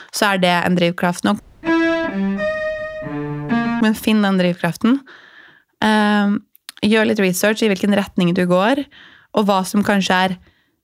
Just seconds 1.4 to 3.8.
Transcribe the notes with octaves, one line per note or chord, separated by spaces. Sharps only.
E4
G3
D#5
D3
A#3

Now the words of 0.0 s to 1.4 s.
så er det en drivkraft nok.